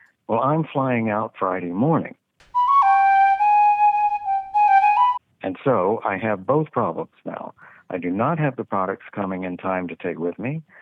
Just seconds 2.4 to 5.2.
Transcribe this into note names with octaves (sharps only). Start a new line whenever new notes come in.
B5
C#6
G5
G#5
G5
G#5
G5
G#5
B5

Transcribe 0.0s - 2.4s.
Well, I'm flying out Friday morning,